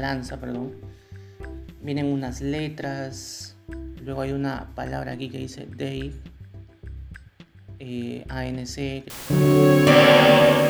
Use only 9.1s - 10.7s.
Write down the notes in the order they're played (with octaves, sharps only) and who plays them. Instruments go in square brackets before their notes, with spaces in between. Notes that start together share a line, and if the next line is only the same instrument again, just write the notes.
[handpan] D3 F#3 [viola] C4 C#5
[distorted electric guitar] D#2 [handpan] B3 [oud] D5